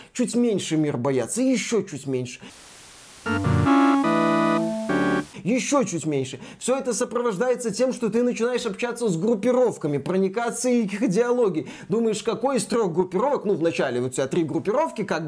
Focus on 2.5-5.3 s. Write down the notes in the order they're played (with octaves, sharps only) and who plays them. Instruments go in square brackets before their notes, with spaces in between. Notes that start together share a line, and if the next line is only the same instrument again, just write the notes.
[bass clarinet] G2 [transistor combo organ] A3 A#3 F6
[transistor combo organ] F#2 A#2 D3
[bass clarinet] C#4 [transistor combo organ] D4 E4 F4
[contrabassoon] E3 [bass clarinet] A3 [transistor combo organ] D4 B4 D#5
[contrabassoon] D2 [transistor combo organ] F#3 C#4 G4